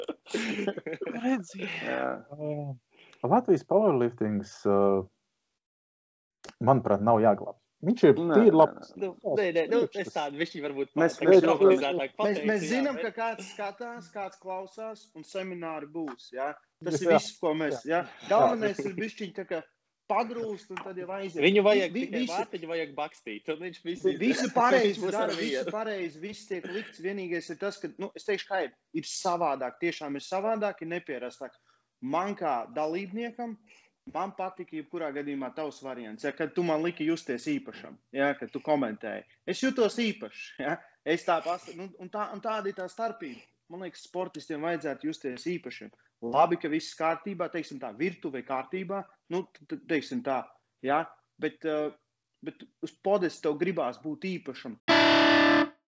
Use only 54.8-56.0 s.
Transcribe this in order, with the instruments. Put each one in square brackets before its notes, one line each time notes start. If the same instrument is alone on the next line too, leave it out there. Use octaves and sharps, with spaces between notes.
[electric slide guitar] D4 E4